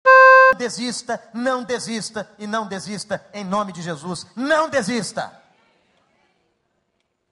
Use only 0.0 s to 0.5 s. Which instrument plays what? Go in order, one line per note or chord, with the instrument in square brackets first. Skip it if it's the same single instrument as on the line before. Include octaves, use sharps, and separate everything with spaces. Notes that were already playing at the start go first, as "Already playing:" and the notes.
[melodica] C5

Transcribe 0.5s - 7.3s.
desista, não desista e não desista, em nome de Jesus. Não desista.